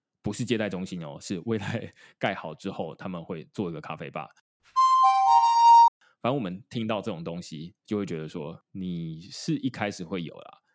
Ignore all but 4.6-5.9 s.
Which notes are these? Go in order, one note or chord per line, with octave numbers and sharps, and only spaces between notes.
C6
G5
A#5
A#5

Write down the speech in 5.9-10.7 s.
反正我们听到这种东西，就会觉得说，你是一开始会有啦，